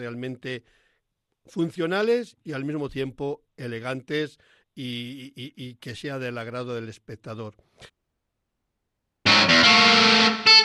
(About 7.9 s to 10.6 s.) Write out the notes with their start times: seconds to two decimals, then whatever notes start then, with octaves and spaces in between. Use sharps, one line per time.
9.26 G#2 F#3
9.49 E2
9.63 A3 A#3
10.47 A4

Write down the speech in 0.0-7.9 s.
realmente funcionales y al mismo tiempo elegantes y, y, que sea del agrado del espectador.